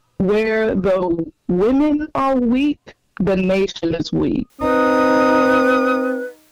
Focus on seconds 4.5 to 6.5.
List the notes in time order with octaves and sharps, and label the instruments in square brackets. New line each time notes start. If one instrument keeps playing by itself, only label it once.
[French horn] C4 [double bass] D#4 [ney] B4 [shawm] D#6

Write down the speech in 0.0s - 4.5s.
Where the women are weak, the nation is weak.